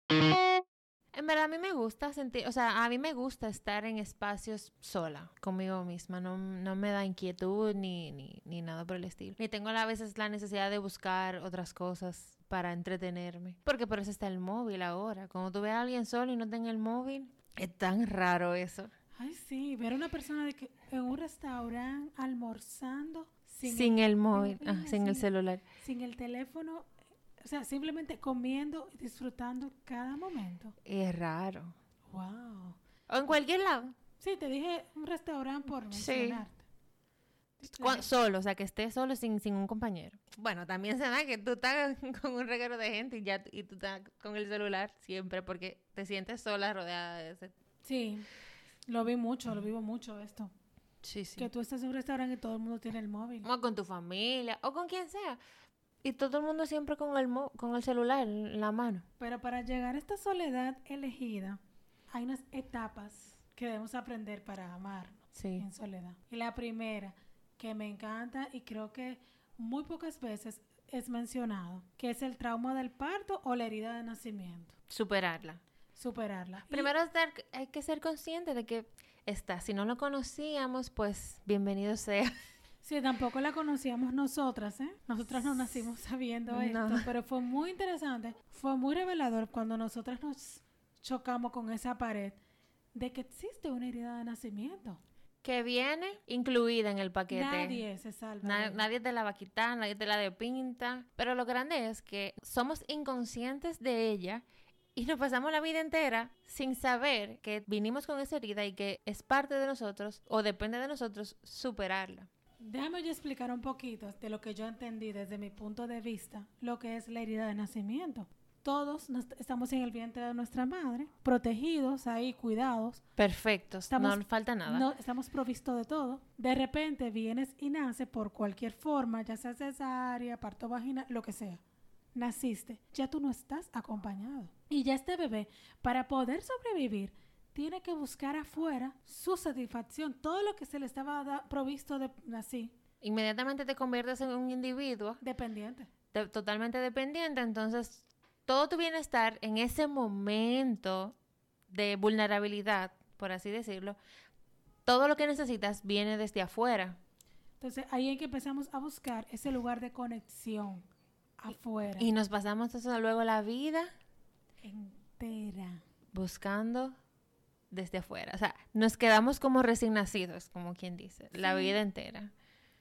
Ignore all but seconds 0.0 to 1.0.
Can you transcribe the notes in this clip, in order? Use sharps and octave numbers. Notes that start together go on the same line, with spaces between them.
D#3
D#3
F#4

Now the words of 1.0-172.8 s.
En verdad a mí me gusta sentir, o sea, a mí me gusta estar en espacios sola, conmigo misma. No, no me da inquietud ni, ni, ni nada por el estilo. Ni tengo a veces la necesidad de buscar otras cosas para entretenerme. Porque por eso está el móvil ahora. Cuando tú ves a alguien solo y no tenga el móvil, es tan raro eso. Ay, sí, ver a una persona de que en un restaurante almorzando sin, Sin el móvil, ah, sin el celular. sin el teléfono, o sea, simplemente comiendo y disfrutando cada momento. Es raro. Wow. O en cualquier lado. Sí, te dije un restaurante por Sí. Cu- Solo, o sea, que estés solo sin, sin un compañero. Bueno, también se da que tú estás con un reguero de gente y ya y tú estás con el celular siempre porque te sientes sola rodeada de ese. Sí, lo vi mucho, lo vivo mucho esto. Sí, sí. Que tú estás en un restaurante y todo el mundo tiene el móvil. O con tu familia o con quien sea. Y todo el mundo siempre con el, mo- con el celular en la mano. Pero para llegar a esta soledad elegida, hay unas etapas que debemos aprender para amar Sí. en soledad. Y la primera, que me encanta y creo que muy pocas veces es mencionado, que es el trauma del parto o la herida de nacimiento. Superarla. Superarla. Primero hay que ser consciente de que está. Si no lo conocíamos, pues bienvenido sea. Sí, tampoco la conocíamos nosotras, ¿eh? Nosotras no nacimos sabiendo No. esto, pero fue muy interesante, fue muy revelador cuando nosotras nos chocamos con esa pared de que existe una herida de nacimiento. Que viene incluida en el paquete. Nadie se salva. Na- de nadie te la va a quitar, nadie te la depinta. Pero lo grande es que somos inconscientes de ella y nos pasamos la vida entera sin saber que vinimos con esa herida y que es parte de nosotros o depende de nosotros superarla. Déjame yo explicar un poquito de lo que yo entendí desde mi punto de vista, lo que es la herida de nacimiento. Todos nos- estamos en el vientre de nuestra madre, protegidos ahí, cuidados. Perfectos, Estamos- no falta nada. No, estamos provistos de todo. De repente vienes y naces por cualquier forma, ya sea cesárea, parto vaginal, lo que sea. Naciste, ya tú no estás acompañado. Y ya este bebé, para poder sobrevivir, tiene que buscar afuera su satisfacción, todo lo que se le estaba da- provisto de así, Inmediatamente te conviertes en un individuo dependiente. de- totalmente dependiente, entonces todo tu bienestar en ese momento de vulnerabilidad, por así decirlo, todo lo que necesitas viene desde afuera. Entonces ahí es que empezamos a buscar ese lugar de conexión afuera, Y nos pasamos luego la vida entera. buscando desde afuera. O sea, nos quedamos como recién nacidos, como quien dice, la vida entera.